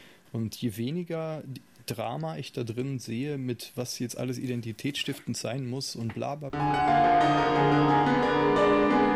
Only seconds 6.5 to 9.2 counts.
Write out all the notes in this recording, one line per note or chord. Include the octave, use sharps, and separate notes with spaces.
D3
G#5
D3 F#5
A#3 F4 F5
F3
D3 D#4 D#5
D3 A#4
D3 G#4
D3 A#4
D3 G#4
B3
D4 A#4
G#3
G#3 D4 D5
G#3
B3 G#4